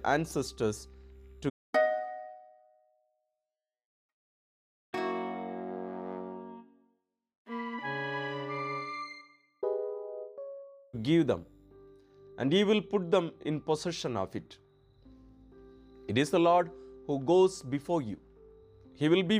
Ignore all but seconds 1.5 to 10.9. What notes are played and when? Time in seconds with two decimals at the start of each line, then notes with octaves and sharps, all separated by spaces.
1.74 D#5 F#5
4.94 F#2 A#3 E4 F#4
7.47 A#3 B5
7.82 C#3 D4 G#5
8.48 D6 C7
9.63 G4 G#4 B4 D#5
10.38 C#5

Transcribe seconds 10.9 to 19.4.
give them, and He will put them in possession of it. It is the Lord who goes before you. He will be